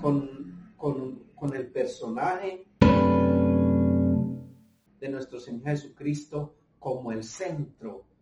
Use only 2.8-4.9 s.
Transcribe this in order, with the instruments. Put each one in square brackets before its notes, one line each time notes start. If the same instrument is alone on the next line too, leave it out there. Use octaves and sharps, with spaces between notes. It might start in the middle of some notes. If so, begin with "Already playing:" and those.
[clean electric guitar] F#2 C3 A3 C#4 D4 B4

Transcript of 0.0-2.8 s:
con, con, el personaje